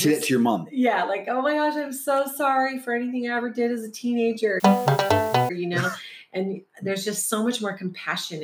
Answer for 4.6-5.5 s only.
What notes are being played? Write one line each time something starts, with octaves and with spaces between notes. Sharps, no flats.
G3 B3
C#3 G3
G3
G2 A3
B2 B3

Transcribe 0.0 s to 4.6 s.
say that to your mom. yeah, like, "Oh my gosh, I'm so sorry for anything I ever did as a teenager."